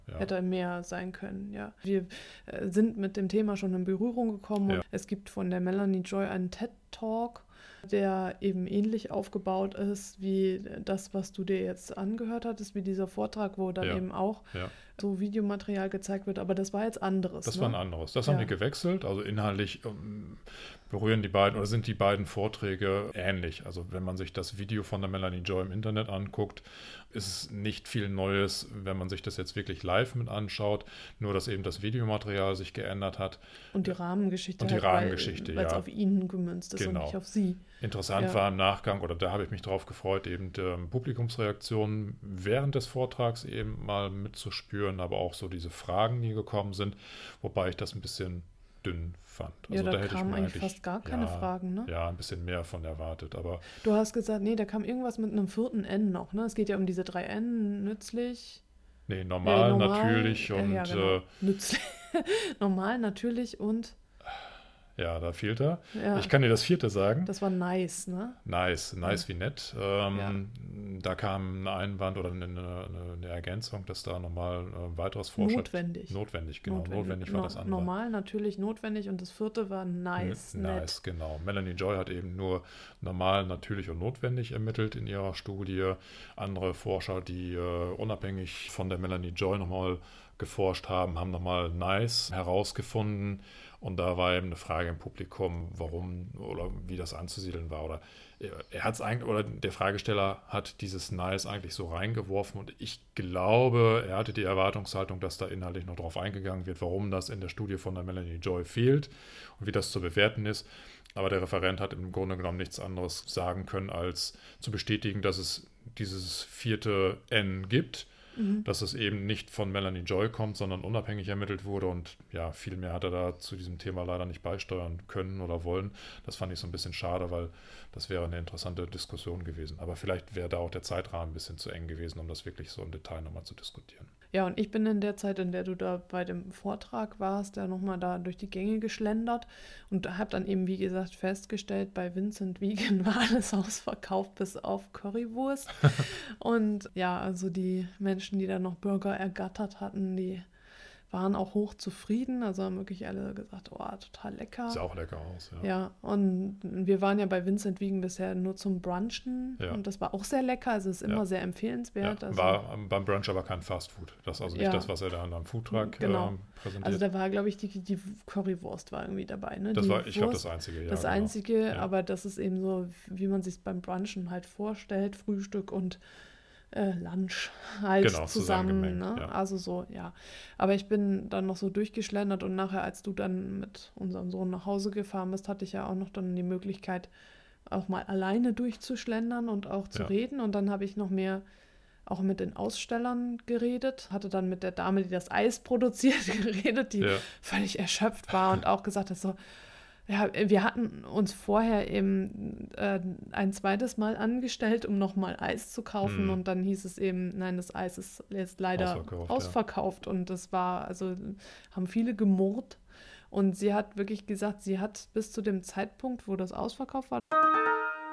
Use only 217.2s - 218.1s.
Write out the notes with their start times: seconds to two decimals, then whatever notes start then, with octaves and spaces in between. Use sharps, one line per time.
217.31 D#4 D#5
217.43 D#4 D#5
217.54 A4 A5
217.66 A#4 A#5